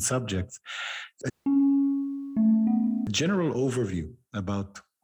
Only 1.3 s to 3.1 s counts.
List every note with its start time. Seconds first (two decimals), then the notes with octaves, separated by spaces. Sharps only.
1.46 C#4
2.36 A3
2.67 B3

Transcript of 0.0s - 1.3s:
subjects, a